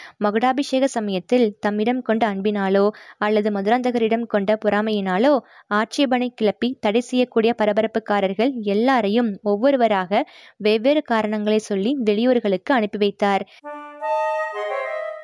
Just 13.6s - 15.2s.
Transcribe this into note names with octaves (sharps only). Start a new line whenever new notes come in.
D4
D#5 A5
G#4 D#5 F#5 C6
C5 C#5 E5 G5
D#5 E5